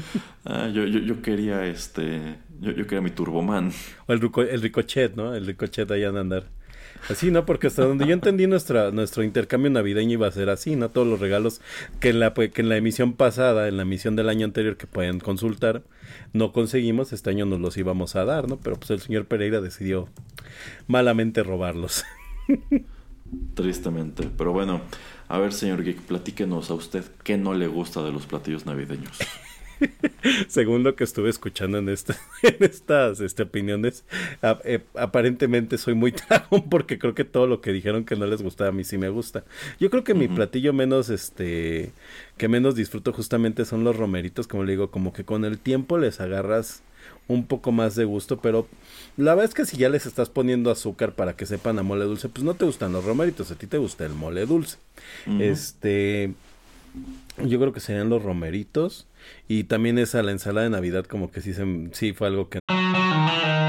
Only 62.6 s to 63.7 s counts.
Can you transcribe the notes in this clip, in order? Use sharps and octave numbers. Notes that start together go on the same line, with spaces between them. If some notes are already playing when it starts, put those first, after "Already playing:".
F#3
F#3
D#3
E3
D#3